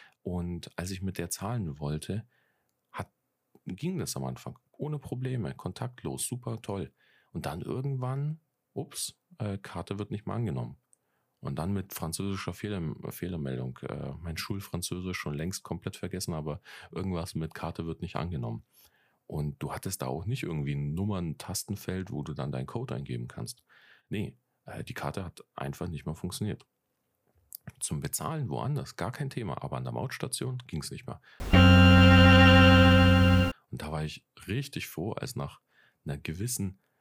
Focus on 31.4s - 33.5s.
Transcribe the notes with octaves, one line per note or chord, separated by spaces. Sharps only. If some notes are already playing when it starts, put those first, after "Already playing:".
F#2 C4 F6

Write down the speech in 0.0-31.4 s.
Und als ich mit der zahlen wollte, hat, ging das am Anfang ohne Probleme, kontaktlos, super toll. Und dann irgendwann, ups, äh, Karte wird nicht mehr angenommen. Und dann mit französischer Fehler, Fehlermeldung. Äh, mein Schulfranzösisch schon längst komplett vergessen, aber irgendwas mit Karte wird nicht angenommen. Und du hattest da auch nicht irgendwie ein Nummern-Tastenfeld, wo du dann deinen Code eingeben kannst. Nee, äh, die Karte hat einfach nicht mehr funktioniert. Zum Bezahlen woanders, gar kein Thema, aber an der Mautstation ging es nicht mehr.